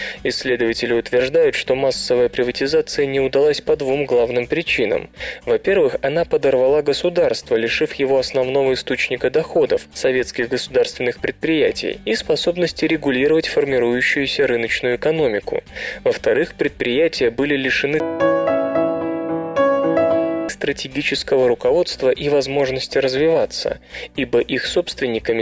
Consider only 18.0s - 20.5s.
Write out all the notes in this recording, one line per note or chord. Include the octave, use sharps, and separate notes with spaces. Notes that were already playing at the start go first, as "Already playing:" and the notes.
Already playing: E3 C#4 E4 B4
E3 C#5
C#4 E5
E3 E5
E4
E3
C#4 C#5
E3
E5
E4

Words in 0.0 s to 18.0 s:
Исследователи утверждают, что массовая приватизация не удалась по двум главным причинам. Во-первых, она подорвала государство, лишив его основного источника доходов– советских государственных предприятий и способности регулировать формирующуюся рыночную экономику. Во-вторых, предприятия были лишены